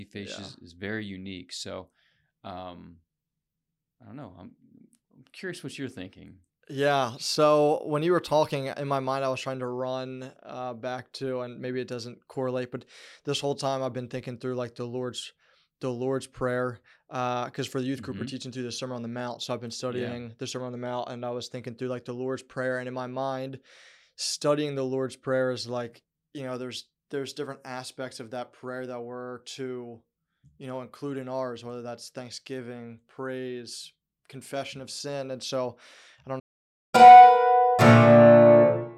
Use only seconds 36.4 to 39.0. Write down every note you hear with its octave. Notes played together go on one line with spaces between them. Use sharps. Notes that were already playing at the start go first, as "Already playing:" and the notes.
A#4 B4 F#5
A#2 D3 F3 A3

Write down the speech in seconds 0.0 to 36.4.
faces is very unique. So um, I don't know. I'm, I'm curious what you're thinking. Yeah. So when you were talking in my mind, I was trying to run uh, back to, and maybe it doesn't correlate, but this whole time I've been thinking through like the Lord's, the Lord's prayer, Uh because for the youth group we're Mhm. teaching through the Sermon on the Mount, so I've been studying the Sermon on the Mount, and I was thinking through like the Lord's prayer, and in my mind, studying the Lord's prayer is like you know there's there's different aspects of that prayer that we're to, you know, include in ours, whether that's thanksgiving, praise, confession of sin, and so. I don't